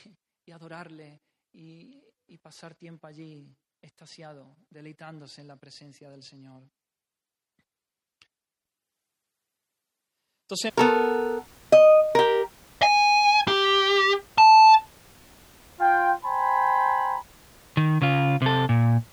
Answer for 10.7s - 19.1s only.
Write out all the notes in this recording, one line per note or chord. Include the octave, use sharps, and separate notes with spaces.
B3 A4 A#4
D#5
G4 A#4
G#5
G4
A5
F4 G5
C5 G5 G#5 A#5 B5
D#3
C#3 F4
C3 A4
A#2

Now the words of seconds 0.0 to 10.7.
y adorarle y, y pasar tiempo allí extasiado, deleitándose en la presencia del Señor. Entonces